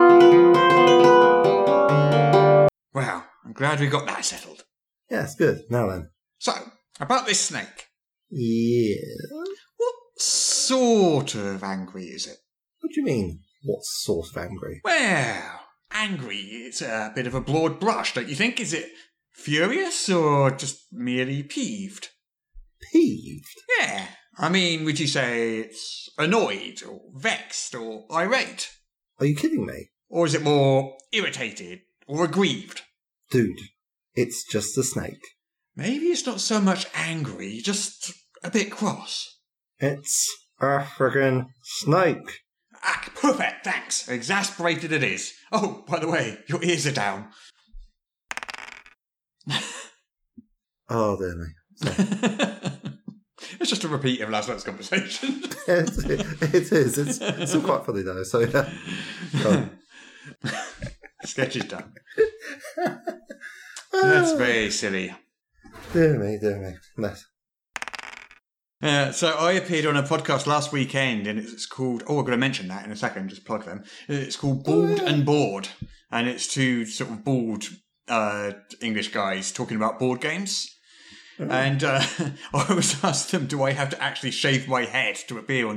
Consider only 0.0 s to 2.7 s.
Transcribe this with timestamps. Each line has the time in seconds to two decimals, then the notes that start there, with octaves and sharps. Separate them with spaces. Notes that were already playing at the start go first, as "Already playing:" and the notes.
Already playing: B3 F4
0.09 G#3
0.20 B4
0.32 F3
0.54 F3 C5
0.70 C5
0.77 B3
0.87 B4
0.99 G#3 B4
1.22 A#3
1.44 G3
1.67 C#4
1.89 D3
2.12 A#3
2.33 G3